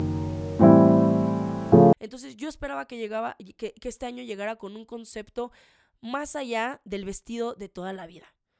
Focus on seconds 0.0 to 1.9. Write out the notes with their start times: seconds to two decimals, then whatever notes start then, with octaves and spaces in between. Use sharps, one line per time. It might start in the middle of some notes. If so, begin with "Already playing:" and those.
Already playing: F#1 F#2 D#3
0.59 A2 E3 G3 C4 E4
1.72 C#3 F3 A3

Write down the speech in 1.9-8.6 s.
Entonces yo esperaba que llegaba, que, que, este año llegara con un concepto más allá del vestido de toda la vida.